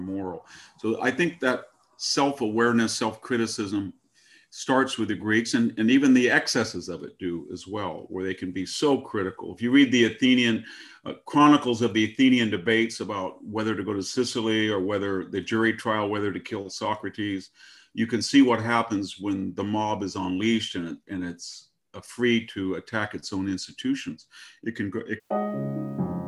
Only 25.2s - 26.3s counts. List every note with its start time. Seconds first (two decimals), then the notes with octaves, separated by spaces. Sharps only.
25.30 G#3 D#5 F#5
25.53 C#3
25.75 D#4
25.99 F2